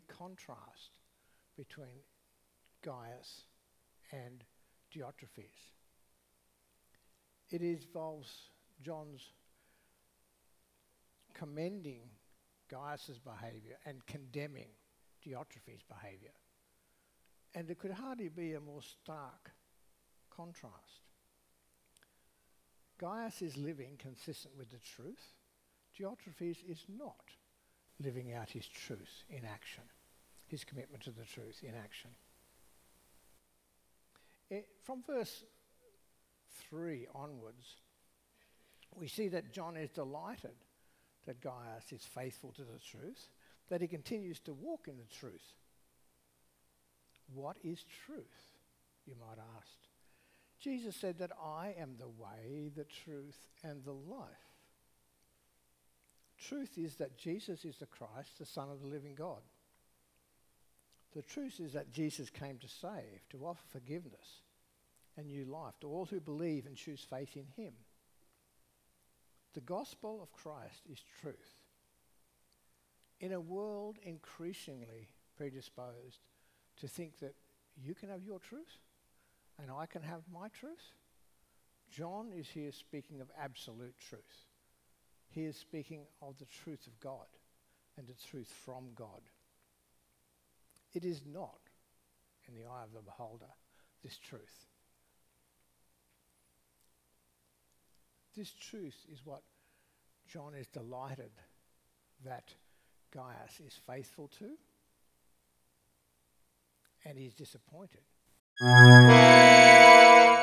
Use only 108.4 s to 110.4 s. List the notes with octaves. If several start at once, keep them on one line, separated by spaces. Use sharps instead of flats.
B2 G#6
A#3 E4 B4 C#7